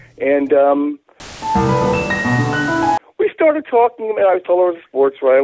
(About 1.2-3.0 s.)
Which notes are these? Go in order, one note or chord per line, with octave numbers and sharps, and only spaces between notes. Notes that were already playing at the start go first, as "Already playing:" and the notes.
A5
C2
B4
D#1
E7
A#6
B2
D3
F#6
E4
G#5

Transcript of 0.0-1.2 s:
and um,